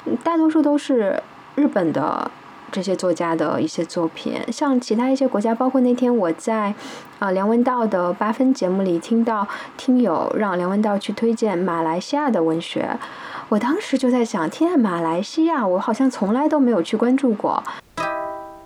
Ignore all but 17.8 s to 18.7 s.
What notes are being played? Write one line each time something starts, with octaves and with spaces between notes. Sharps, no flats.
E4 G4 D#5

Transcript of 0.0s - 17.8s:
大多数都是日本的这些作家的一些作品。像其他一些国家，包括那天我在啊梁文道的八分节目里听到听友让梁文道去推荐马来西亚的文学。我当时就在想，天啊，马来西亚，我好像从来都没有去关注过。